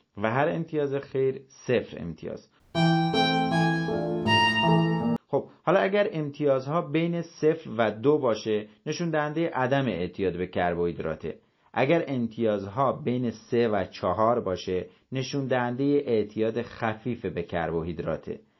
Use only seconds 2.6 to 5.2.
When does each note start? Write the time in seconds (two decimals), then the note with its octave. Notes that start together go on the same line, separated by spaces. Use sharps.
2.75 E3 G5
3.13 A3 C4 G5
3.51 E3 G#5
3.88 A3 D4 F4
4.25 A2 A#5
4.63 E3
4.68 A3
5.01 A#2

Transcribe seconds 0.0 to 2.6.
و هر امتیاز خیر صفر امتیاز.